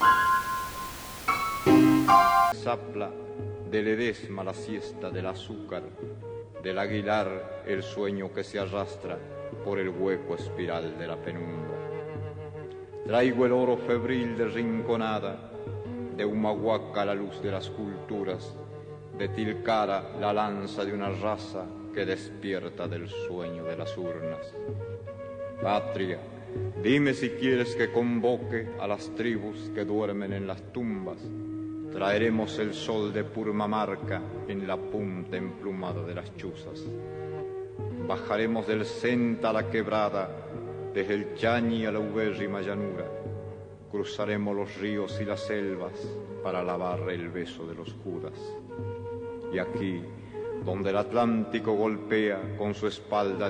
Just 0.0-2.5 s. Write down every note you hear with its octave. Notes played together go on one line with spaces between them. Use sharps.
C6 F6 F#6 G#6
C#6 E6 C#7
C3 C4 D#4
F5 G5 C6 D6 F6